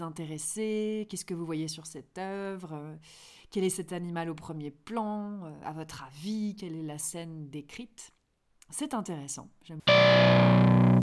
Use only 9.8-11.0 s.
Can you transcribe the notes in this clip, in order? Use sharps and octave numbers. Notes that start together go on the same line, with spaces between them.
B1 D5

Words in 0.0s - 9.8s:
intéresser. Qu'est-ce que vous voyez sur cette œuvre Euh, Quel est cet animal au premier plan Euh, À votre avis, quelle est la scène décrite? C'est intéressant, j'aime